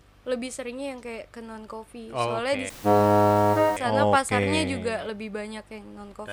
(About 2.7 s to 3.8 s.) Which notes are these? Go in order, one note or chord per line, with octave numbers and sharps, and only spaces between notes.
G#2
D#4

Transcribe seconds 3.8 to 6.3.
sana Oke. pasarnya juga lebih banyak yang non kopi.